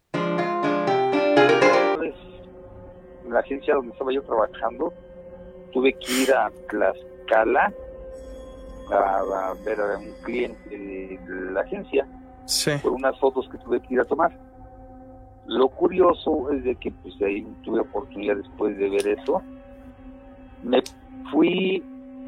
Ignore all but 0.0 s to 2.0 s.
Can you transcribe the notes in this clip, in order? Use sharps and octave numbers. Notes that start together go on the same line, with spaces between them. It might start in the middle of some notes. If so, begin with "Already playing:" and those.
F3 G#3 D4
G#2 F4
F3 G#3 D4
C3 G4
G3 D4 F4
C3 F4 G#4
G4 A#4
G3 D4 F4 G#4 C5
G4 A#4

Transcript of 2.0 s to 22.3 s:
vez en la agencia donde estaba yo trabajando, tuve que ir a Tlaxcala a, a ver a un cliente de la agencia Sí. por unas fotos que tuve que ir a tomar. Lo curioso es de que pues ahí tuve oportunidad después de ver eso. Me fui